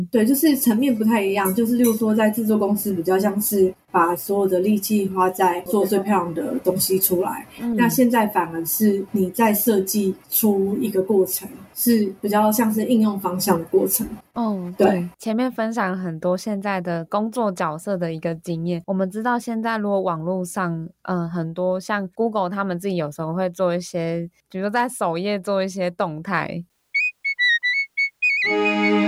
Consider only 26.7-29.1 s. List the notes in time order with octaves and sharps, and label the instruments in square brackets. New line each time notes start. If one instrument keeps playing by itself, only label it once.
[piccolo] C#7
D#7
C#7
B6
A#6
B6
C#7
C#7
D#7
C#7
D#7
B6
[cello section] G#3 D#4 G#4 [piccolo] C#7
[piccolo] D#7
C#7